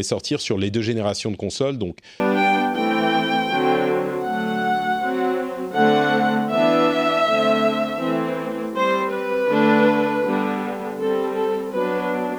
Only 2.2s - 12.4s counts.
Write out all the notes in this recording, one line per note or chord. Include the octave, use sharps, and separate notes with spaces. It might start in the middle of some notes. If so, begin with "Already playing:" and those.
Already playing: G3 B3 D4
G5
E3 A3 C4 G5
D3 F#3 C4
D3 F#3 A3 F#5
F#3 C4
D3 A3 C4 F#5
E3 B3 D4 E5
D3 A3 C4
E3 A3 C4
G3 C4 C5
B4
D3 A3 D4
D3 G3 B3
G3 C4 A4
A4
F#3 B3 D4 B4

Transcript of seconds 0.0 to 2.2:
sortir sur les deux générations de consoles. Donc